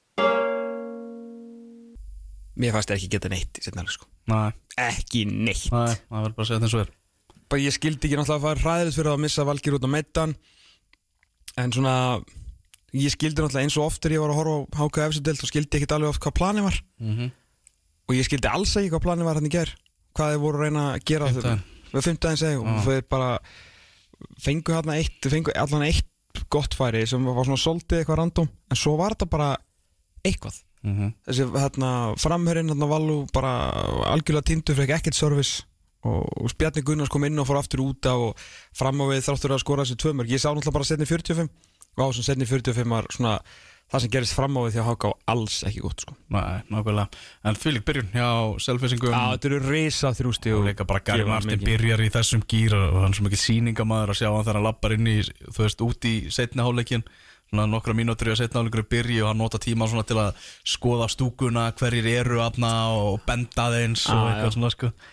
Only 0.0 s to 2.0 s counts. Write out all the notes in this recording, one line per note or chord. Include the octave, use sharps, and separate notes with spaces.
A#3 C#4 F5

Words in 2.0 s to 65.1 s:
mér fannst ekki geta neitt í setna sko. Nei, ekki neitt. Nei, það verður bara að segja þetta eins og er. Bara ég skildi ekki náttúrulega að fara hræðilegt fyrir að missa Valgir út á meittan en svona ég skildi náttúrulega eins og oft þegar ég var að horfa á HK Efsidelt og skildi ekki alveg oft hvað planið var. Mm og ég skildi alls ekki hvað planið var hann í ger hvað þeir voru að reyna að gera við fimmtudaginn segi og þeir bara fengu hérna eitt, fengu allan eitt gott færi sem var svona soldið eitthvað random en svo var þetta bara eitthvað. -hmm. þessi hérna framhörinn hérna Valú bara algjörlega tindu fyrir ekkert service. Og, og Bjarni Gunnars kom inn og fór aftur út af og fram á við þráttur að skora þessi tvö mörg ég sá náttúrulega bara setni 45 og á sem setni 45 var svona það sem gerist fram á við því að háka á alls ekki gott sko. Nei, nákvæmlega. En því lík byrjun hjá selfisingum Já, þetta eru reysa þrjústi og líka bara Gary Martin byrjar í þessum gýr og hann er svo mikið sýningamæður að sjá hann þegar hann lappar inn í, þú veist, út í setni hálfleikin svona nokkra mínútur í að setni hálfleikur byrji og hann nota tíma svona til að skoða stúkuna hverjir eru aðna og benda þeins og eitthvað svona sko